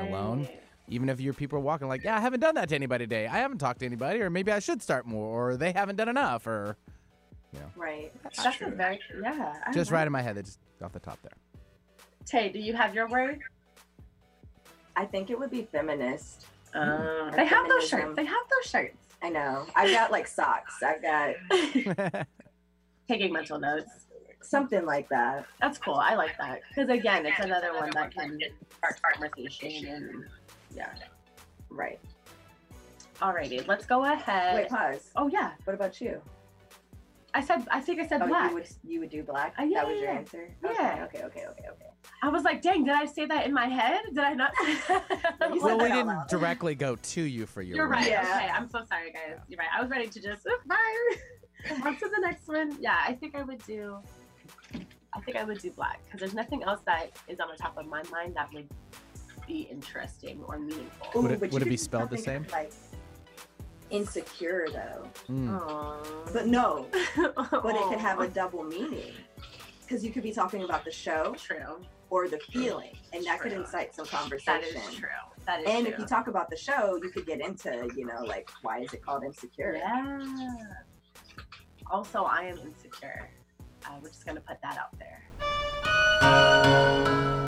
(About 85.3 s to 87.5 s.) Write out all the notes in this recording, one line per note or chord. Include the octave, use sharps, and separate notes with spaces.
D5
D#5 F#6
C#3 A#3 D#4
C#3
E4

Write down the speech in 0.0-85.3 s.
mean alone. Even if your people are walking like, yeah, I haven't done that to anybody today. I haven't talked to anybody, or maybe I should start more, or they haven't done enough, or, you know. Right. That's, That's a very, yeah. Just right in my head. That just off the top there. Tay, do you have your word? I think it would be feminist. Uh, they have those shirts. They have those shirts. I know. I've got like socks. I've got taking mental notes. Something like that. That's cool. I like that because again, it's another one that can spark conversation and yeah. Right. Alrighty, let's go ahead. Wait, pause. Oh yeah. What about you? I said, I think I said oh, black. You would, you would do black? Uh, yeah, that was your answer? Yeah. Okay, okay, okay, okay, I was like, dang, did I say that in my head? Did I not say that? well, we didn't directly go to you for your You're right. Yeah. Okay, I'm so sorry, guys. You're right. I was ready to just, fire. on to the next one. Yeah, I think I would do, I think I would do black because there's nothing else that is on the top of my mind that would be interesting or meaningful. Ooh, would it, would it be spelled the same? Like, insecure though. Mm. But no, but it could have a double meaning because you could be talking about the show. True. Or the feeling, and that true. could incite some conversation. That is true. That is and true. if you talk about the show, you could get into, you know, like why is it called insecure? Yeah. also, I am insecure. Uh, we're just gonna put that out there.